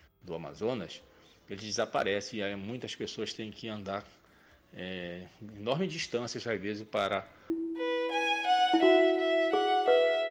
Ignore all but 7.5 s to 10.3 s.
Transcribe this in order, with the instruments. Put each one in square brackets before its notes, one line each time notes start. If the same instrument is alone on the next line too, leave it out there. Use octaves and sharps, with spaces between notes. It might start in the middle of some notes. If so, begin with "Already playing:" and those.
Already playing: [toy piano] E4
[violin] B4
G#5
F#5
[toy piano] E4
[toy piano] F#4 [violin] E5
[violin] E5
[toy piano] G#4 [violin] F#5
[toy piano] B4 [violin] E5